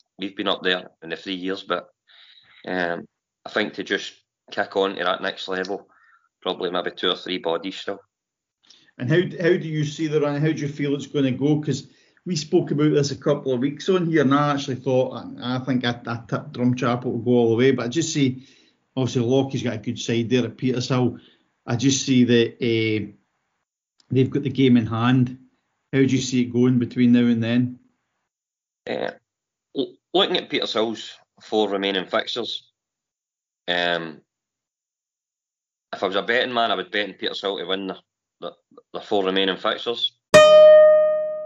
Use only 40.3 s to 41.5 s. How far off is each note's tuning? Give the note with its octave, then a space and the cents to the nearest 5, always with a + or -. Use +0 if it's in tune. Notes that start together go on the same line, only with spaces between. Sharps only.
D#5 -20